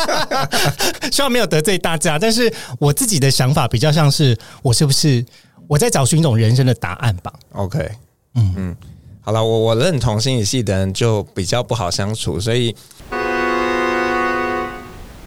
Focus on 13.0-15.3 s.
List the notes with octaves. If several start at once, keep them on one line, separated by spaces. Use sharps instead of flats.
B3 F4 F#4 G#4 C5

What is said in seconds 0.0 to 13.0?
希望没有得罪大家。但是我自己的想法比较像是，我是不是 我在找寻一种人生的答案吧？OK，嗯嗯，好了，我我认同心理系的人就比较不好相处，所以